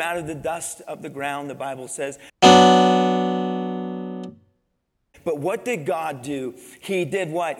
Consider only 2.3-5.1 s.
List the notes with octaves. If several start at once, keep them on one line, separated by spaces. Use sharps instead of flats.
F#3 B3 D4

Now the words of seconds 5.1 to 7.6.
But what did God do? He did what?